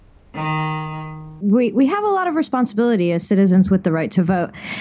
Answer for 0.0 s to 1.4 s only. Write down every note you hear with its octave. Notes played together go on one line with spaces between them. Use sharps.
D#3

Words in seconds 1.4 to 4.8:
We, we have a lot of responsibility as citizens with the right to vote